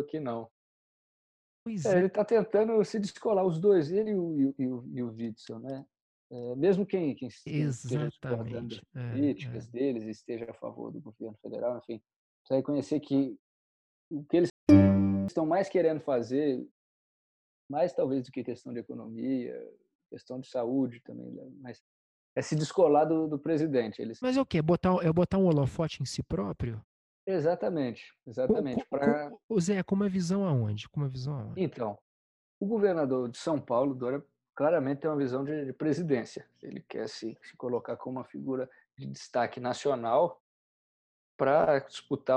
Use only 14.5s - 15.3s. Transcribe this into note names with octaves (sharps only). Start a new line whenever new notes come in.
G2 D4 D5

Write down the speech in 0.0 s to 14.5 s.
que não. É, é. Ele está tentando se descolar, os dois, ele e o, e o, e o Witzel, né? É, mesmo quem, quem esteja discordando das é, políticas é. deles esteja a favor do governo federal, enfim, precisa reconhecer que o que eles